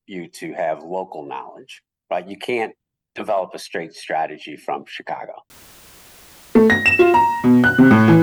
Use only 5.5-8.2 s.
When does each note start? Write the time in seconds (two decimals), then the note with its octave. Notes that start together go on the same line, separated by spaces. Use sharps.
6.55 A3
6.70 A#6
6.86 E7
6.99 F4
7.14 A#5
7.44 B2
7.64 F#6
7.78 C3
7.91 A2
8.08 E3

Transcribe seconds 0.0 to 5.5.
you to have local knowledge, right? You can't develop a straight strategy from Chicago,